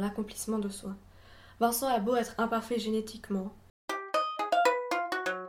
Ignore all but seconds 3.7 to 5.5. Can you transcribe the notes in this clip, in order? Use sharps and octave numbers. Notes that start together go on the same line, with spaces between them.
G4
D#5
G#4
F5
B4
F4
F#4
F#3